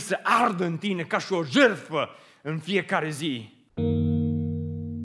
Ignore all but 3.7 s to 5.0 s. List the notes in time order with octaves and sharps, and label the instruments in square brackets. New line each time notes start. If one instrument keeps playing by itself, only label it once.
[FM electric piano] F#2 D#3 A#3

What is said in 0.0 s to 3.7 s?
să ardă în tine ca și o jertfă în fiecare zi.